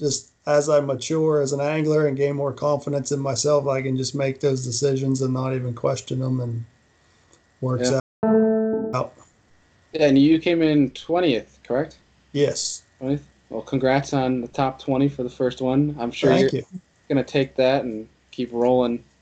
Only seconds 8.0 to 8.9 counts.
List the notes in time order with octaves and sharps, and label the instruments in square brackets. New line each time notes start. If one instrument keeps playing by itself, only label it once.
[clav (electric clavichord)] A3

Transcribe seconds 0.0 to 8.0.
Just as I mature as an angler and gain more confidence in myself, I can just make those decisions and not even question them, and works Yeah.